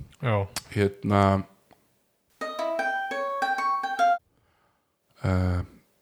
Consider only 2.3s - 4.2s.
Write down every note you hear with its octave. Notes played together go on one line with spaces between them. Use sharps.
D#5
E4
G5
C#5
G5
C#6
G5
F5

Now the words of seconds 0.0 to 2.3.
Já, hérna